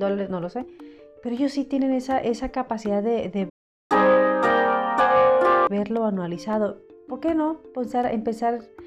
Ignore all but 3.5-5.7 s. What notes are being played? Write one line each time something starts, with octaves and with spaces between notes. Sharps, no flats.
G3 C4 D#4 G#4
A#3 A#4 D5 G5
C5 D5 F#5 G#5
F4 G4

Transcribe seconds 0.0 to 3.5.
dólares, no lo sé, pero ellos sí tienen esa, esa capacidad de,